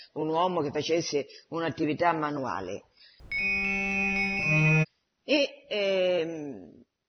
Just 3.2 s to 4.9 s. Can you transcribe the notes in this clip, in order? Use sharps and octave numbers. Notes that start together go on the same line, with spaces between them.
C#7
G3 D#7
E7
D#7
C#7
E7
D#3 D#7
D#7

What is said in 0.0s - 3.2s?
un uomo che facesse un'attività manuale.